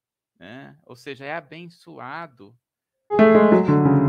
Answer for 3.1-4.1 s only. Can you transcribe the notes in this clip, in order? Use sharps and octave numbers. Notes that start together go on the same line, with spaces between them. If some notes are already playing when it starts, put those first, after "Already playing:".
Already playing: G#4
A3
G#3
F#3
D3
C#3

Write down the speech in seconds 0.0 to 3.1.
né? Ou seja, é abençoado